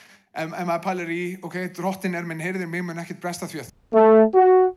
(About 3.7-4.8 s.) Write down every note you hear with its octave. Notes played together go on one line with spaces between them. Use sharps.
A3
F#4